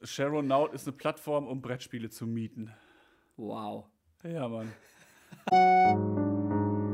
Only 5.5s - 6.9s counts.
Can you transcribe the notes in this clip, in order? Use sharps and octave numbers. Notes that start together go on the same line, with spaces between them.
F#3 F#5
G#2
D4
G#2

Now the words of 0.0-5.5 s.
Sharonaut ist eine Plattform, um Brettspiele zu mieten. Wow. Ja, Mann.